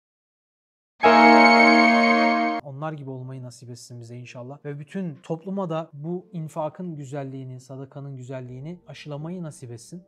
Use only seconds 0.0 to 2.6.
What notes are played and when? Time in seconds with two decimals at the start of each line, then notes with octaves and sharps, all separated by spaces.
1.03 A#3 D#4 A#4 C#5 E5 G#5 C6 C#7